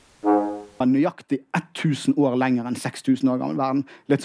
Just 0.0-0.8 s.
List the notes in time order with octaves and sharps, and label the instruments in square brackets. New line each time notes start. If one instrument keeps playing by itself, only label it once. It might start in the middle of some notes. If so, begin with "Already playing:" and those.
[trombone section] G#2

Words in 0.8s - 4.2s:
var nøyaktig 1000 år lenger enn 6000 år gammel verden. Litt